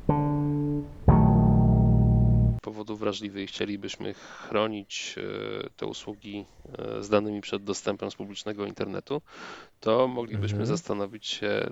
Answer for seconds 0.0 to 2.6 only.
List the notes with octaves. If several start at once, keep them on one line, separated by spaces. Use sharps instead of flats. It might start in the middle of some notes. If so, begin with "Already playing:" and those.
D3
A#1 D#3 F#3 A3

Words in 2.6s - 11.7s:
powodu wrażliwy i chcielibyśmy chronić e, te usługi e, z danymi przed dostępem z publicznego internetu, to moglibyśmy Mhm. zastanowić się